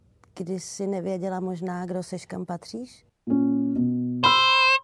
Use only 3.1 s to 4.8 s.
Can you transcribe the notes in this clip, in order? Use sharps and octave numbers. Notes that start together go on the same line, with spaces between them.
A#2 C#4
B2
C5 B5 E6